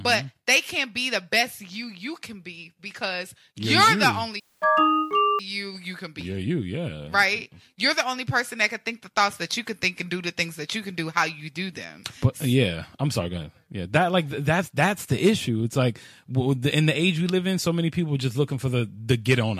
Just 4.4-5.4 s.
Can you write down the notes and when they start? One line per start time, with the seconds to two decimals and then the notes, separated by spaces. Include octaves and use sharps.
4.62 D#5 A#5 D6 G#6
4.77 D#4 D#6 F7
5.11 G#4 D6 F7